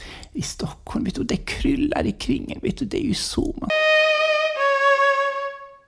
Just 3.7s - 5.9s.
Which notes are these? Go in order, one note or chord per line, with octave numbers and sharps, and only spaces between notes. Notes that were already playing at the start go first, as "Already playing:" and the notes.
Already playing: D#5
C#5